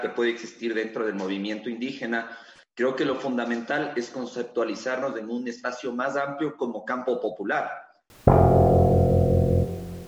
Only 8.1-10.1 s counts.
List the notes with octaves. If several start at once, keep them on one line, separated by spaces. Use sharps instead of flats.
F1 F#2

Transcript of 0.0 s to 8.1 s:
que puede existir dentro del movimiento indígena, creo que lo fundamental es conceptualizarnos en un espacio más amplio como campo popular.